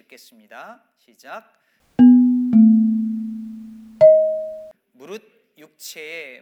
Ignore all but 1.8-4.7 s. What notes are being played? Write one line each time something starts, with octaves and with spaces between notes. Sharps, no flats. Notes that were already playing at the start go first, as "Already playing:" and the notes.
B3
A3
D#5